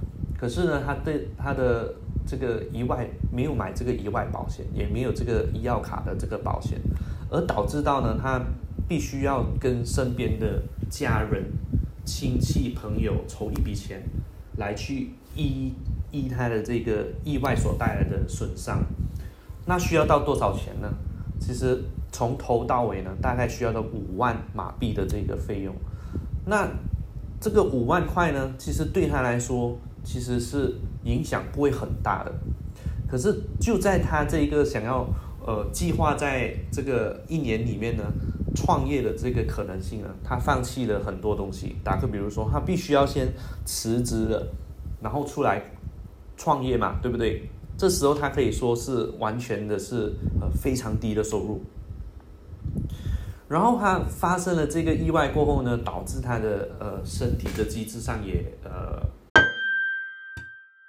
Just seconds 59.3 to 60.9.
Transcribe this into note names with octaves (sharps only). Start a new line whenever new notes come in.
G6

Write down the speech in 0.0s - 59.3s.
可是呢，他对他的这个意外没有买这个意外保险，也没有这个医药卡的这个保险，而导致到呢，他必须要跟身边的家人、亲戚、朋友筹一笔钱来去医。医他的这个意外所带来的损伤，那需要到多少钱呢？其实从头到尾呢，大概需要到五万马币的这个费用。那这个五万块呢，其实对他来说其实是影响不会很大的。可是就在他这一个想要呃计划在这个一年里面呢创业的这个可能性呢，他放弃了很多东西。打个比如说，他必须要先辞职了，然后出来。创业嘛，对不对？这时候他可以说是完全的是呃非常低的收入。然后他发生了这个意外过后呢，导致他的呃身体的机制上也呃